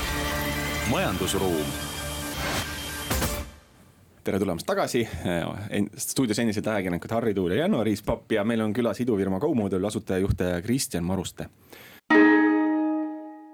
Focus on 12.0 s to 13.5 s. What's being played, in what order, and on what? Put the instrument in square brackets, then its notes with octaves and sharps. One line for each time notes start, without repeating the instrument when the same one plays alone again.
[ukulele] D#4 G#4